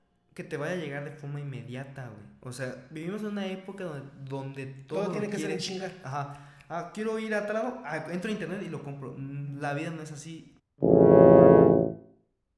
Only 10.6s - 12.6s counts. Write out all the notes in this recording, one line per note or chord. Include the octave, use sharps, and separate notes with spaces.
A1 F2 C#3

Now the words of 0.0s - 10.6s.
que te vaya a llegar de forma inmediata, güey. O sea, vivimos en una época donde, donde todo, Todo tiene que ser en chinga. Ajá. Ah, quiero ir a tal lado, ah, entro a internet y lo compro. Mm, La vida no es así.